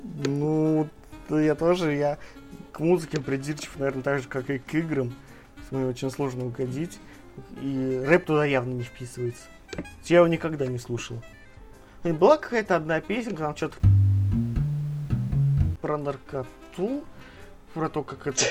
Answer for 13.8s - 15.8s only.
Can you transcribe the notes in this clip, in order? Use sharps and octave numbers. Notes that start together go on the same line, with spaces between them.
G2 B3
A#2 A#3
D3
B2 G3
C#3
F2 D#3